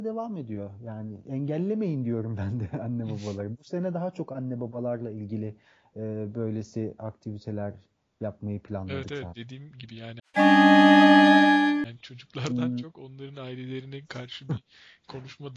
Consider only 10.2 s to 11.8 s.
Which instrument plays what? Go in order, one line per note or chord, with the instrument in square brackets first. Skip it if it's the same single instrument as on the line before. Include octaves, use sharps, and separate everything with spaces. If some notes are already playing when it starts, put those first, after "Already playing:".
[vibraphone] G3 C#4 [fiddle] D4 [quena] D#5 [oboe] G#5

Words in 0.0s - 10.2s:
devam ediyor. Yani engellemeyin diyorum ben de anne babaları. Bu sene daha çok anne babalarla ilgili e, böylesi aktiviteler yapmayı planladık. Evet evet zaten. dediğim gibi yani,